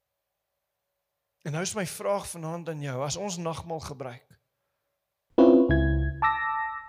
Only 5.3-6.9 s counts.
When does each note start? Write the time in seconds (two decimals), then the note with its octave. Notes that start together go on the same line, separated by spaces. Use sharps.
5.38 C4 C#4 E4 F4 B4 C#5
5.69 C#2 E4 G#6
6.22 A5 D6 E6 A#6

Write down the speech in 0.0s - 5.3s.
En nou is my vraag vanaand aan jou, as ons nagmaal gebruik.